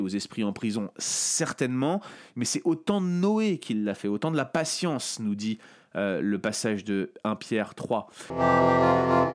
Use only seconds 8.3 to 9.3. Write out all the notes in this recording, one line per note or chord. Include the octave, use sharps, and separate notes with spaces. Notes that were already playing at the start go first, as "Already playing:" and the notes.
Already playing: F2 C3 E3
G4
G4
F4
F#4
F4